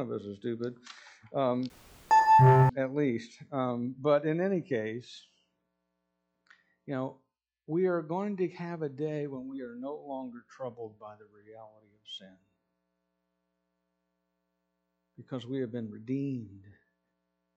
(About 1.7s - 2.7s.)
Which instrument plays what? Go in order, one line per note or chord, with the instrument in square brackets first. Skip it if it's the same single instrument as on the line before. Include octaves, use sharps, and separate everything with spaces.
[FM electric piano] A5
[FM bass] C3